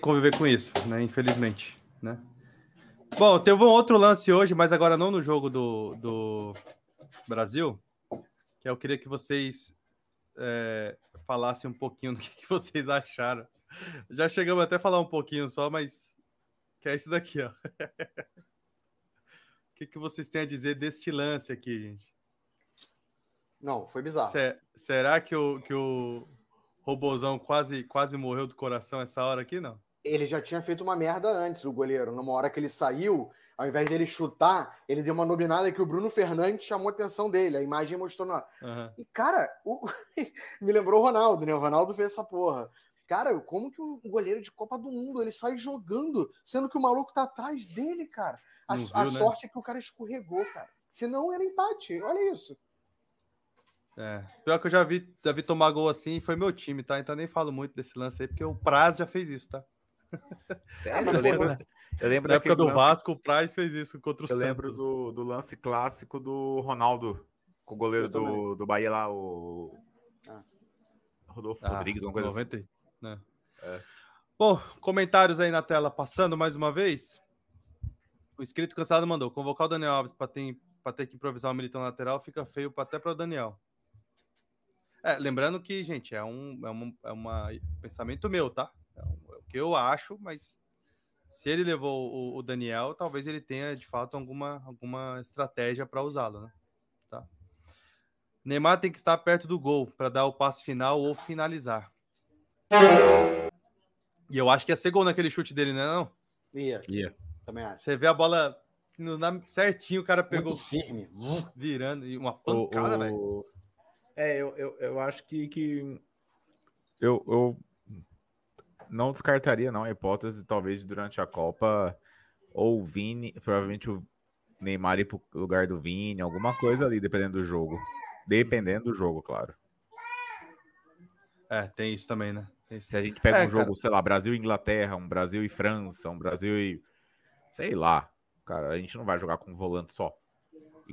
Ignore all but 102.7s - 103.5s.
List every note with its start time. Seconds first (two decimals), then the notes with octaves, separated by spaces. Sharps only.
102.72 G#3
102.80 G3
102.88 F3
102.95 E2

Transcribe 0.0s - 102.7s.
conviver com isso, né? Infelizmente, né? Bom, teve um outro lance hoje, mas agora não no jogo do, do Brasil, que eu queria que vocês é, falassem um pouquinho do que, que, vocês acharam. Já chegamos até a falar um pouquinho só, mas que é isso daqui, ó. o que, que vocês têm a dizer deste lance aqui, gente? Não, foi bizarro. Se, será que o, que o Robozão quase, quase morreu do coração essa hora aqui, não? Ele já tinha feito uma merda antes, o goleiro. Numa hora que ele saiu, ao invés dele chutar, ele deu uma nobinada que o Bruno Fernandes chamou a atenção dele. A imagem mostrou na. Uhum. E, cara, o... me lembrou o Ronaldo, né? O Ronaldo fez essa porra. Cara, como que um goleiro de Copa do Mundo ele sai jogando, sendo que o maluco tá atrás dele, cara? A, viu, a né? sorte é que o cara escorregou, cara. Senão era empate. Olha isso. É, pior que eu já vi, já vi tomar gol assim, foi meu time, tá? Então nem falo muito desse lance aí, porque o Praz já fez isso, tá? Sério? eu lembro, eu lembro Na época do lance... Vasco, o Praz fez isso contra o eu Santos. Eu lembro do, do, lance clássico do Ronaldo, com o goleiro do, do Bahia lá, o ah. Rodolfo ah, Rodrigues, alguma coisa 90, assim. Né? É. Bom, comentários aí na tela, passando mais uma vez. O inscrito cansado mandou convocar o Daniel Alves para ter, ter que improvisar o militão lateral fica feio até para o Daniel. É, lembrando que, gente, é um, é, uma, é uma pensamento meu, tá? É, um, é, o que eu acho, mas se ele levou o, o, Daniel, talvez ele tenha de fato alguma, alguma estratégia para usá-lo, né? Tá. Neymar tem que estar perto do gol para dar o passe final ou finalizar.